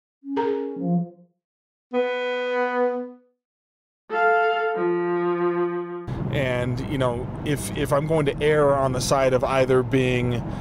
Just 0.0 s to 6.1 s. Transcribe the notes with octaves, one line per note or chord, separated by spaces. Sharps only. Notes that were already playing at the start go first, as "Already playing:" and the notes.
C#4
G#4 A#4 A#5
F3
B3
A4 F5
F3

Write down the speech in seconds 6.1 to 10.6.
and you know if if i'm going to err on the side of either being